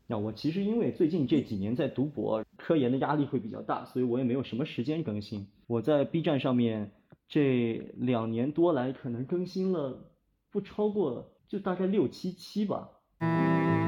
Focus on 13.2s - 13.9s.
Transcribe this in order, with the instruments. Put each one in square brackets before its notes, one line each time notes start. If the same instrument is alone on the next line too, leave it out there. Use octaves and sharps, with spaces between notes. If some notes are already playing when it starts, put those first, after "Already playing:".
Already playing: [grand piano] A#2 [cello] E3
[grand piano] G3 C4 G4
A2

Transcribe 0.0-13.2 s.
那我其实因为最近这几年在读博，科研的压力会比较大，所以我也没有什么时间更新。我在 B 站上面 这两年多来，可能更新了不超过就大概六七期吧，